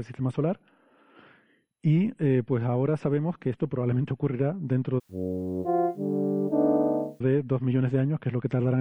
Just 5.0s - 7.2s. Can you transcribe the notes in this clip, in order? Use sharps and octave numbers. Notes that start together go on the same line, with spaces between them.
F#2
F3 F4 F#4
D3 G3
D3 A3 B3 D4 D#4